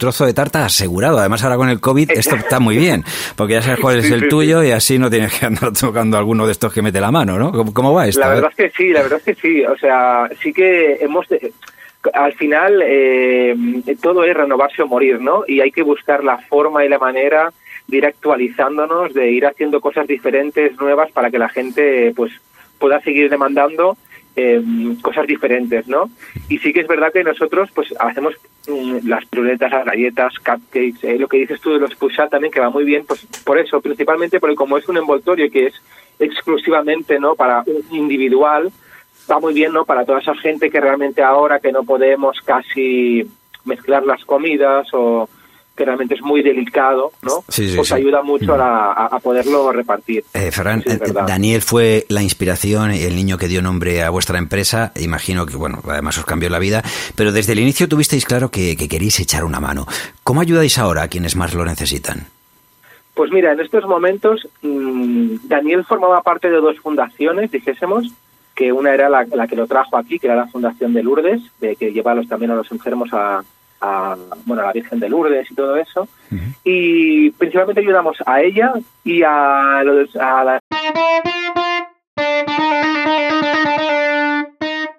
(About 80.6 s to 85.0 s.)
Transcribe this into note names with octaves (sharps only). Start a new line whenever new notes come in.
D#4
E4
F4
F4
D4
D4
D#4
D4
D#4
D4
D#4
D4
D#4
D4
D#4
D4
D#4
D4
D#4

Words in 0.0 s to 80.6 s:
trozo de tarta asegurado. Además, ahora con el COVID esto está muy bien, porque ya sabes cuál es el tuyo y así no tienes que andar tocando alguno de estos que mete la mano, ¿no? ¿Cómo, cómo va esto? La verdad es que sí, la verdad es que sí. O sea, sí que hemos. al final, eh, todo es renovarse o morir, ¿no? Y hay que buscar la forma y la manera de ir actualizándonos, de ir haciendo cosas diferentes, nuevas, para que la gente, pues, pueda seguir demandando eh, cosas diferentes, ¿no? Y sí que es verdad que nosotros, pues, hacemos mm, las piruletas, las galletas, cupcakes, eh, lo que dices tú de los push-up también, que va muy bien, pues, por eso, principalmente porque como es un envoltorio que es exclusivamente, ¿no?, para un individual, va muy bien, ¿no?, para toda esa gente que realmente ahora que no podemos casi mezclar las comidas o que realmente es muy delicado, ¿no? Sí, sí, pues sí. ayuda mucho a, a- poderlo repartir. Eh, Ferran, eh. Daniel fue la inspiración y el niño que dio nombre a vuestra empresa. Imagino que, bueno, además os cambió la vida. Pero desde el inicio tuvisteis claro que, que queréis echar una mano. ¿Cómo ayudáis ahora a quienes más lo necesitan? Pues mira, en estos momentos mm, Daniel formaba parte de dos fundaciones, dijésemos, que una era la, la que lo trajo aquí, que era la Fundación de Lourdes, de que lleva a los- también a los enfermos a, a, bueno, a la Virgen de Lourdes y todo eso. Y principalmente ayudamos a ella y a, los- a la